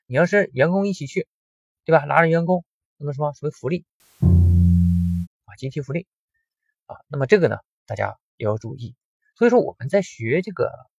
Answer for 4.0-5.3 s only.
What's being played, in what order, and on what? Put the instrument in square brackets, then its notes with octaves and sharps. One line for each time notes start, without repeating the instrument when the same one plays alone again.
[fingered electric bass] F2 D3 F3